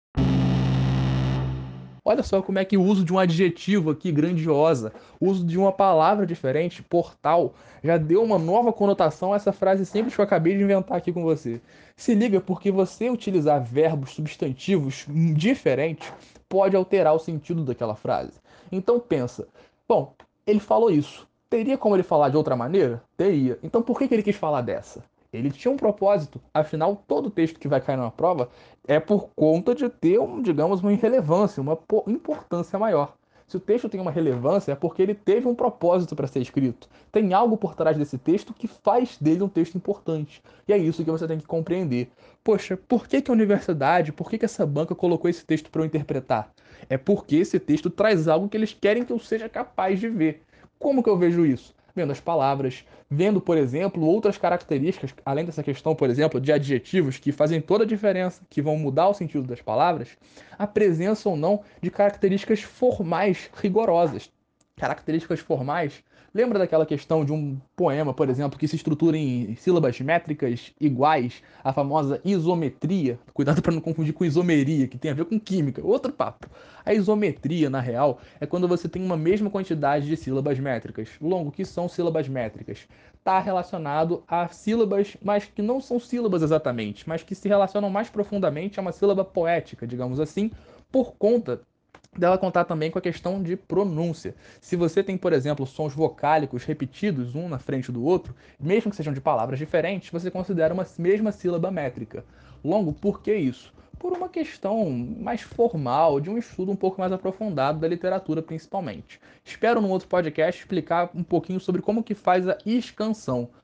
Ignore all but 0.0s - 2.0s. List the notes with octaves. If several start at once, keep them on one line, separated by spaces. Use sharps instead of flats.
C2 C3 D#3 F#3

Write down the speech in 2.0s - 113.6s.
Olha só como é que o uso de um adjetivo aqui, grandiosa, o uso de uma palavra diferente, portal, já deu uma nova conotação a essa frase simples que eu acabei de inventar aqui com você. Se liga porque você utilizar verbos substantivos diferentes pode alterar o sentido daquela frase. Então pensa, bom, ele falou isso. Teria como ele falar de outra maneira? Teria. Então por que, que ele quis falar dessa? Ele tinha um propósito. Afinal, todo texto que vai cair numa prova é por conta de ter, um, digamos, uma irrelevância, uma importância maior. Se o texto tem uma relevância, é porque ele teve um propósito para ser escrito. Tem algo por trás desse texto que faz dele um texto importante. E é isso que você tem que compreender. Poxa, por que, que a universidade, por que, que essa banca colocou esse texto para eu interpretar? É porque esse texto traz algo que eles querem que eu seja capaz de ver. Como que eu vejo isso? Vendo as palavras, vendo, por exemplo, outras características, além dessa questão, por exemplo, de adjetivos que fazem toda a diferença, que vão mudar o sentido das palavras, a presença ou não de características formais rigorosas. Características formais Lembra daquela questão de um poema, por exemplo, que se estrutura em sílabas métricas iguais, a famosa isometria? Cuidado para não confundir com isomeria, que tem a ver com química, outro papo. A isometria, na real, é quando você tem uma mesma quantidade de sílabas métricas. Longo, que são sílabas métricas? Está relacionado a sílabas, mas que não são sílabas exatamente, mas que se relacionam mais profundamente a uma sílaba poética, digamos assim, por conta dela contar também com a questão de pronúncia. Se você tem, por exemplo, sons vocálicos repetidos um na frente do outro, mesmo que sejam de palavras diferentes, você considera uma mesma sílaba métrica. Longo, por que isso? por uma questão mais formal, de um estudo um pouco mais aprofundado da literatura principalmente. Espero num outro podcast explicar um pouquinho sobre como que faz a escansão.